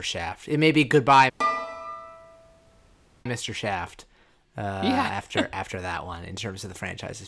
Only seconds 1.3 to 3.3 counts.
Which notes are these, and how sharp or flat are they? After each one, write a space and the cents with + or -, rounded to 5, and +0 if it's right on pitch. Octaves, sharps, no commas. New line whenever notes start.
E5 +0 B5 +0 D6 +35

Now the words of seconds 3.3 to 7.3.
Mr. Shaft. Uh, Yeah. after after that one, in terms of the franchise's